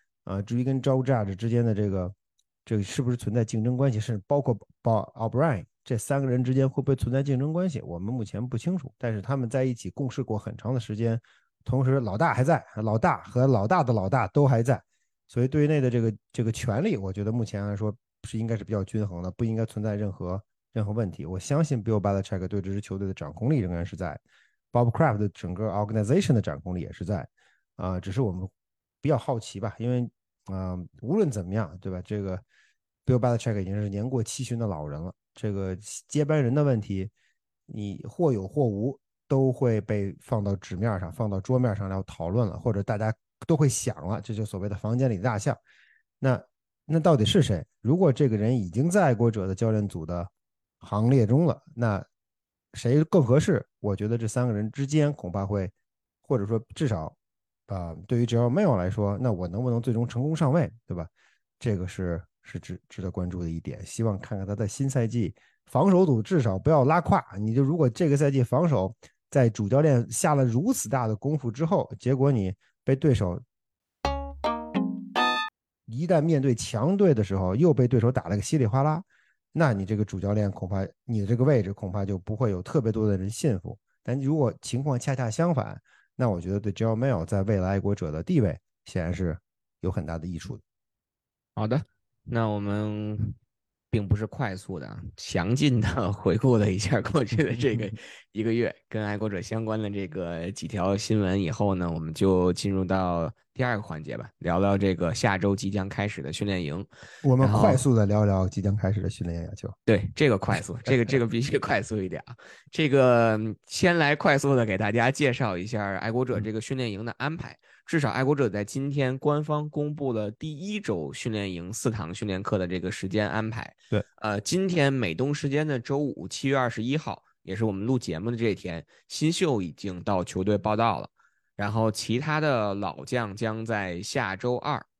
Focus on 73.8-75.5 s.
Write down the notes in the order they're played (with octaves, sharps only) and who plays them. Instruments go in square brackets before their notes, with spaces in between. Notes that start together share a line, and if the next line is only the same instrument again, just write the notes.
[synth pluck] C#2 [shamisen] C#4
[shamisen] A#3 D#4
[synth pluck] F#3 G#3 C4
[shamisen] F3 B3 D#4 [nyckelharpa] A5 D#6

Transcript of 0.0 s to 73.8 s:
啊，至于跟 Joe Judge 之间的这个 这个是不是存在竞争关系，甚至包括 Bob O'Brien。这三个人之间会不会存在竞争关系？我们目前不清楚。但是他们在一起共事过很长的时间，同时老大还在，老大和老大的老大都还在，所以队内的这个这个权力，我觉得目前来说是应该是比较均衡的，不应该存在任何任何问题。我相信 Bill Belichick 对这支球队的掌控力仍然是在，Bob Kraft 的整个 organization 的掌控力也是在，啊，只是我们比较好奇吧，因为啊，无论怎么样，对吧？这个 Bill Belichick 已经是年过七旬的老人了。这个接班人的问题，你或有或无都会被放到纸面上，放到桌面上来讨论了，或者大家都会想了，这就所谓的房间里的大象。那那到底是谁？如果这个人已经在爱国者的教练组的行列中了，那谁更合适？我觉得这三个人之间恐怕会，或者说至少啊，对于只要没有来说，那我能不能最终成功上位，对吧？这个是。是值值得关注的一点，希望看看他在新赛季防守组至少不要拉胯。你就如果这个赛季防守在主教练下了如此大的功夫之后，结果你被对手